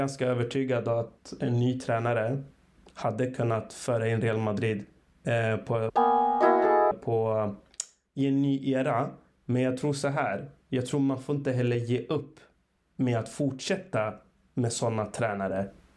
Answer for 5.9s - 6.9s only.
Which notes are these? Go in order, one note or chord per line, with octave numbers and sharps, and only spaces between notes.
A#3 B3 G5 G#5
A#3 E4 F#4 D#5
G#4 A4 A5